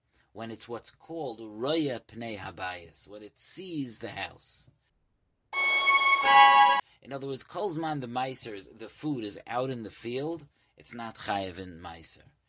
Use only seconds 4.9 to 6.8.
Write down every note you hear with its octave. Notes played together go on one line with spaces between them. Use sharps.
C#6
C#5 G#5 B5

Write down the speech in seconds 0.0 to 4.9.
when it's what's called roya pnei habayis, when it sees the house.